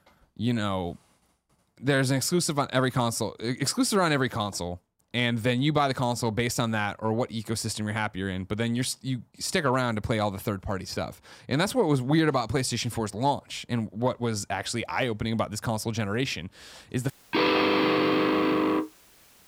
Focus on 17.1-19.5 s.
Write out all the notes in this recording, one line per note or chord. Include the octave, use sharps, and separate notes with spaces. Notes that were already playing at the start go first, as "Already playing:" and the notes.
D#4 G4 A4 B4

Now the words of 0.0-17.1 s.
you know there's an exclusive on every console, exclusive on every console, and then you buy the console based on that or what ecosystem you're happier in. But then you're you stick around to play all the third party stuff, and that's what was weird about PlayStation 4's launch, and what was actually eye opening about this console generation is the.